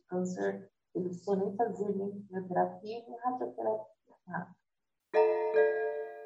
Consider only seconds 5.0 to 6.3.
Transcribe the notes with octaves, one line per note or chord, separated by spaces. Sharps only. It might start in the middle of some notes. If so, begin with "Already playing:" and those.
F4 A4 D#5 F5 F#5 A#5
A4 D5 F5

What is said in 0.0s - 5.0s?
O câncer, ele precisou nem fazer nem quimioterapia, nem radioterapia, nada.